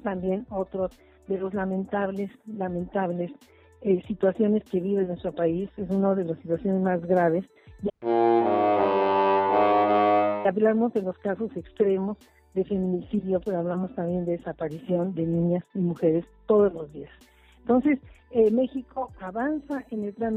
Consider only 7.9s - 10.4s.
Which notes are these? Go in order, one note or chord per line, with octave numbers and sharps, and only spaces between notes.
A#2
G#2
G2
G#2
G#2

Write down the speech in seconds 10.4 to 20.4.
hablamos de los casos extremos de feminicidio, pero hablamos también de desaparición de niñas y mujeres todos los días. Entonces, eh, México avanza en el plan